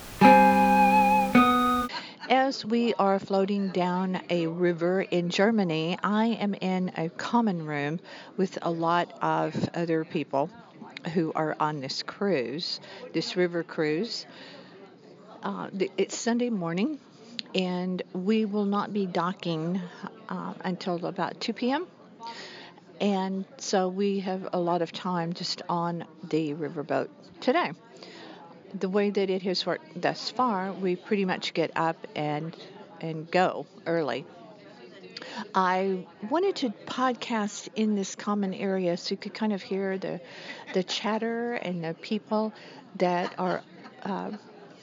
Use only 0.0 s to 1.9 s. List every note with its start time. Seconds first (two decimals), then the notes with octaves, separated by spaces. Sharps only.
0.21 G3 C4 G#5
1.35 B3 D#6